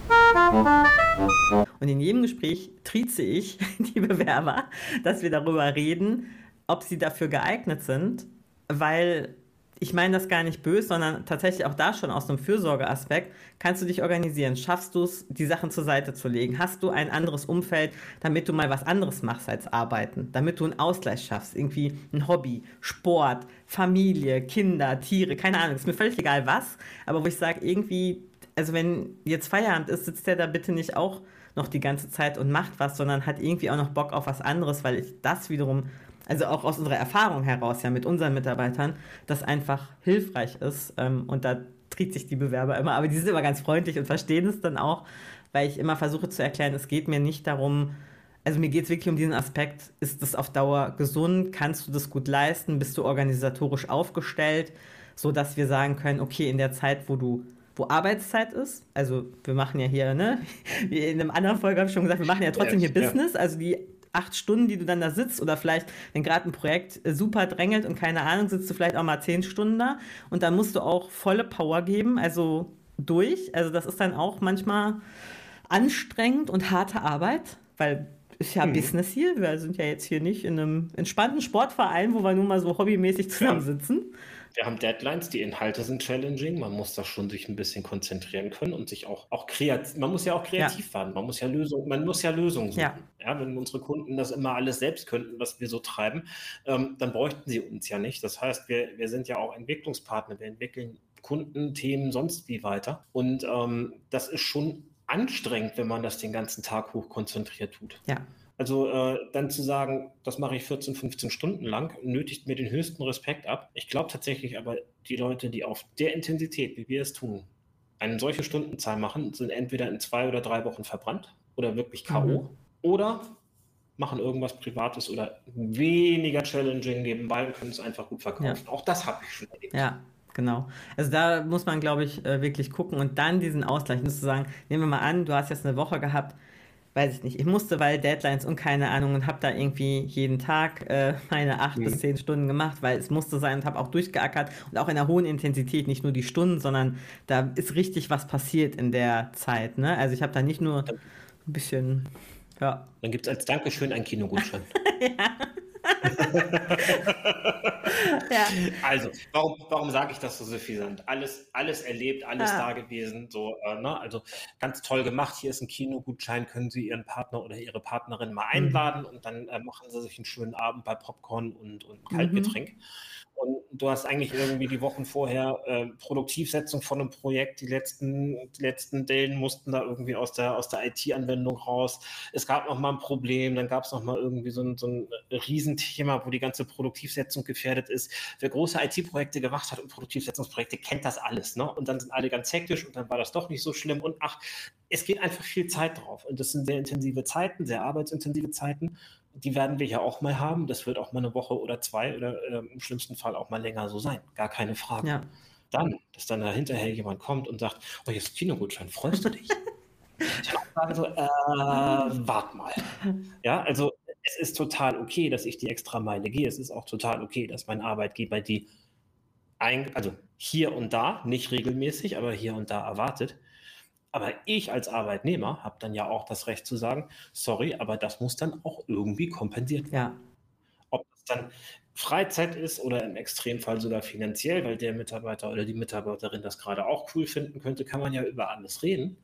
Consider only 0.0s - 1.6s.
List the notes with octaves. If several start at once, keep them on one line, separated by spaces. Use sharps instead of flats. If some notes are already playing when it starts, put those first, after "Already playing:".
A#4
F4
A2
D4
D5
E5
G2
D#6
G#2